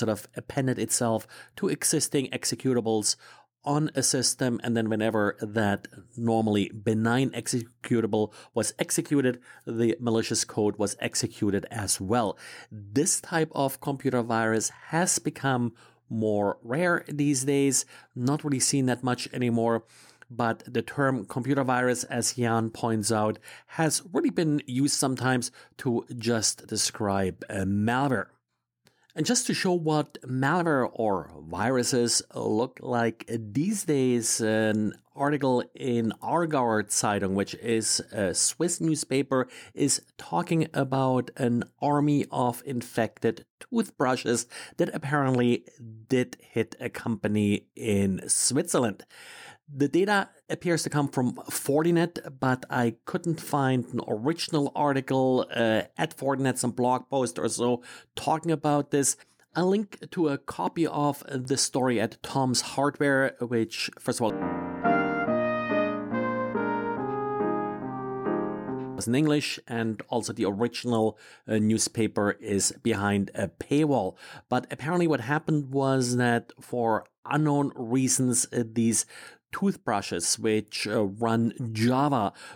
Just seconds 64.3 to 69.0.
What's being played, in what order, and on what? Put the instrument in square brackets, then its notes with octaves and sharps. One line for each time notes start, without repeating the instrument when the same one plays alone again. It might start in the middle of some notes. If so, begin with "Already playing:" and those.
Already playing: [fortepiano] D#3 G3 A#3 D4
F2
[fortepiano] D#3 G3 A#3 D4 [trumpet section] F5
[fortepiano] A#2 [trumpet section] D#5
[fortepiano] G#3 D4
[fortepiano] A#2 [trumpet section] C5
[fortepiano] G#3 D4 [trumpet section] A#4
[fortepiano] C3 [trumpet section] G#4
[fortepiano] F3 G#3 D#4
[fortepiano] C3 [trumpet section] G4
[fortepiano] F3 G#3 D#4
C3